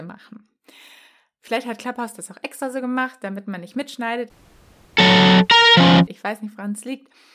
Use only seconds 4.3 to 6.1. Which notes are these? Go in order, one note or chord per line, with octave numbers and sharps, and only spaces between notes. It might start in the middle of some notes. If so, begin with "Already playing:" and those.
F#3 A4
A#4 A#5
F3 C#4